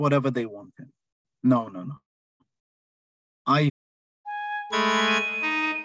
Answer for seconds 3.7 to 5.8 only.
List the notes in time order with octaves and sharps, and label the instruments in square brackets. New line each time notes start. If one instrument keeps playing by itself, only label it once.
[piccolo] G#5
[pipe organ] G#3 A3 G#6 [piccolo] B5
[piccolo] D#7
[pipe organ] D#4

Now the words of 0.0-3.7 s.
whatever they wanted. No, no, no. I